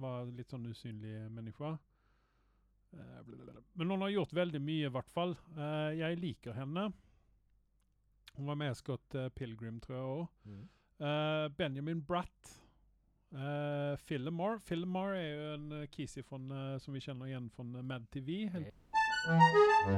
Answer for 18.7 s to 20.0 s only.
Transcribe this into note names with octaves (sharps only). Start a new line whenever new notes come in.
A5
F#6
E3
A#5
G#4
A5
G2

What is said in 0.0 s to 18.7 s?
var litt sånn usynlig menneske. Uh. Men hun har gjort veldig mye, i hvert fall. Uh, jeg liker henne. Hun var med i Scott eh, Pilgrim, tror jeg òg. Mm. Eh, Benjamin Bratt. Uh. Phillimore er jo en uh, kisi eh, som vi kjenner igjen fra Mad TV, helt